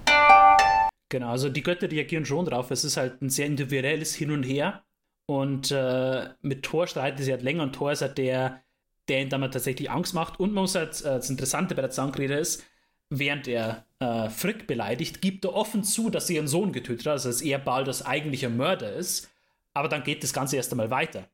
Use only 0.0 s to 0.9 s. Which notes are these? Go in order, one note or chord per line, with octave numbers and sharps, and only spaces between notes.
D4
G5
A5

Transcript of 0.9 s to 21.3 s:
Genau, also die Götter reagieren schon drauf. Es ist halt ein sehr individuelles Hin und Her. Und äh, mit Thor streitet sie halt länger und Thor ist halt der, der ihn damit tatsächlich Angst macht. Und man muss halt, äh, das Interessante bei der Zangrede ist, während er äh, Frick beleidigt, gibt er offen zu, dass sie ihren Sohn getötet hat, also dass er bald das eigentliche Mörder ist. Aber dann geht das Ganze erst einmal weiter.